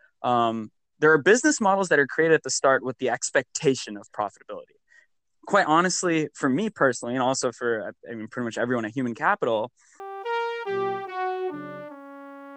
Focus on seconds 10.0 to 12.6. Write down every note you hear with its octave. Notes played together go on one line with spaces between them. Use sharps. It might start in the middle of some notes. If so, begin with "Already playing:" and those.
Already playing: G4
A#4
A#2 F#3 G4
F#4
C#3 F#3 D4
C#4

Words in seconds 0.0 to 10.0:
Um, there are business models that are created at the start with the expectation of profitability. Quite honestly, for me personally, and also for I mean pretty much everyone at Human Capital,